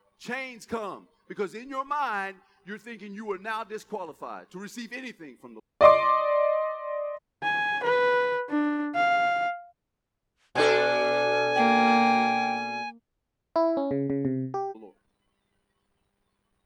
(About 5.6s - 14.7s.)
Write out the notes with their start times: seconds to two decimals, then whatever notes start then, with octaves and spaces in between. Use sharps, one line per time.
5.81 D5 D#5 C6 D6
7.43 G#5
7.84 B4
8.50 D4
8.95 F5
10.55 B2 D4 A4 G#5
11.55 A#3 G5
13.56 E4
13.77 C#4
13.91 C#3
14.10 C#3
14.25 C3
14.54 G4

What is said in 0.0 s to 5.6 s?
Chains come. Because in your mind, you're thinking you are now disqualified to receive anything from the